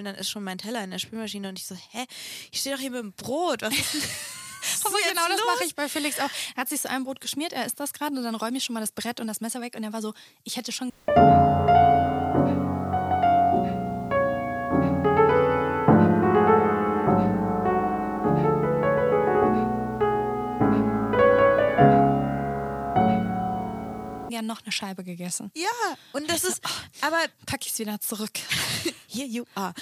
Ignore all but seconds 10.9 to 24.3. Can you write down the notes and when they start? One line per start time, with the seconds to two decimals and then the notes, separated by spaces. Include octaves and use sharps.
11.08 D5
11.16 F#1 F2 D3 G#3 F5
11.68 F5
11.75 F#5
12.34 F#2 C#3 F#3 B3 D4
12.93 F#5
13.11 F#5
13.23 F5
13.52 C#2 B2 F#3
14.11 C#5
14.70 F2 D3 F#3 C#4
15.04 G#4
15.17 A4
15.29 B4
15.88 G#2 F3 A3 D4
16.23 F#4
16.35 G#4
16.47 A4
17.06 A1 G#2 F#3
17.65 F#4
18.24 D2 D3 F3 A3 G#4
18.44 A4
18.63 B4
18.83 C#5
18.97 B4
19.12 G#4
19.27 F#4
19.35 G#4
19.42 B1 B2 A3 F#4
20.01 G#4
20.60 A1 A2 G#3 C#4
21.13 B4
21.19 C#5
21.38 C#5
21.58 D5
21.78 C#2 C#3 G#3 B3 F5
22.96 A1 A2 F#3 F#5